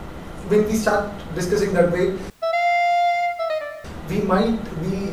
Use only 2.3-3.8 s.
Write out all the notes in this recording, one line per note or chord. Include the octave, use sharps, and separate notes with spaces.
E5
F5
E5
D#5
D5